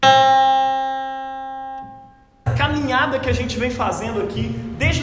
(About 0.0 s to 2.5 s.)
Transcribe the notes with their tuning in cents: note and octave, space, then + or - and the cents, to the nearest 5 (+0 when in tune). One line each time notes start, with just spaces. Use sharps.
C4 +35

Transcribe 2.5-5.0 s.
caminhada que a gente vem fazendo aqui desde